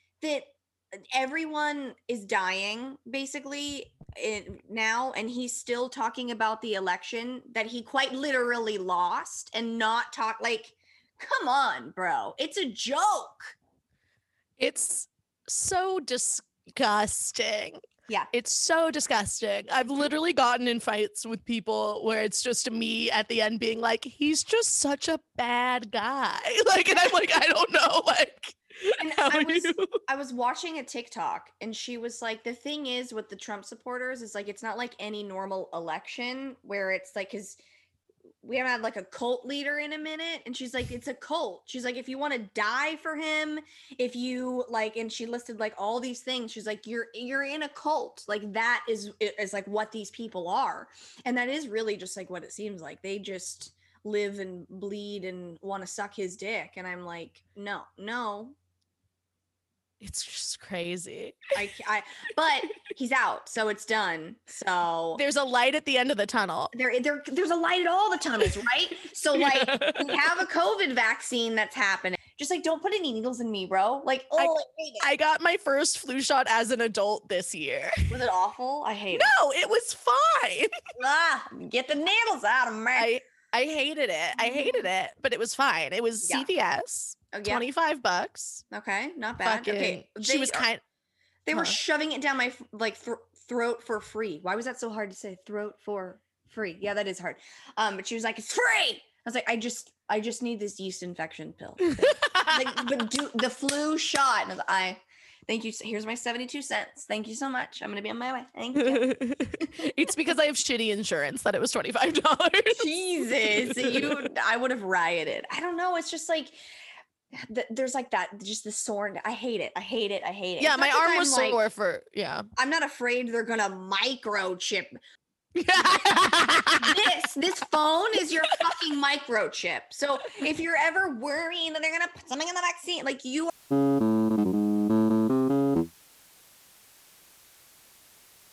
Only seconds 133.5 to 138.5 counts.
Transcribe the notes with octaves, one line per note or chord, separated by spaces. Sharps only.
C#3
A2
A2
G#2
F#2
G#2
A2
A2
C3
C#3
E2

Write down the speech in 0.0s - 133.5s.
that everyone is dying basically now and he's still talking about the election that he quite literally lost and not talk like come on bro it's a joke it's so disgusting. Yeah. It's so disgusting. I've literally gotten in fights with people where it's just me at the end being like, he's just such a bad guy. Like, and I'm like, I don't know. Like, and I was, you? I was watching a TikTok and she was like, the thing is with the Trump supporters is like, it's not like any normal election where it's like, his we haven't had like a cult leader in a minute and she's like it's a cult. She's like if you want to die for him if you like and she listed like all these things. She's like you're you're in a cult. Like that is is like what these people are. And that is really just like what it seems like. They just live and bleed and want to suck his dick. And i'm like no no it's just crazy. I, I, but he's out, so it's done. So there's a light at the end of the tunnel. There, there, there's a light at all the tunnels, right? So like, we have a COVID vaccine that's happening. Just like, don't put any needles in me, bro. Like, oh, I, I got my first flu shot as an adult this year. Was it awful? I hate no, it. No, it was fine. ah, get the needles out of me. I, I hated it. I hated it, but it was fine. It was yeah. CVS. Oh, yeah. 25 bucks. Okay, not bad. Fucking, okay. She was kind They huh. were shoving it down my like th- throat for free. Why was that so hard to say? Throat for free. Yeah, that is hard. Um, but she was like, "It's free." I was like, "I just I just need this yeast infection pill." like, but do the flu shot. And I, like, I Thank you. Here's my 72 cents. Thank you so much. I'm going to be on my way. Thank you. it's because I have shitty insurance that it was $25. Jesus. You I would have rioted. I don't know. It's just like there's like that just the sore i hate it i hate it i hate it. Yeah my arm was like, sore for yeah. I'm not afraid they're gonna microchip this this phone is your fucking microchip. So if you're ever worrying that they're gonna put something in the vaccine like you